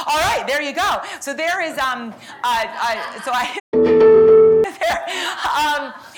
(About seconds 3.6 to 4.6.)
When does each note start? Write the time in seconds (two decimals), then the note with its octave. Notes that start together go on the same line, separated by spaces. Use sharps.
3.73 E2 E3 A4
3.86 A4
4.00 A4
4.14 G4
4.28 A4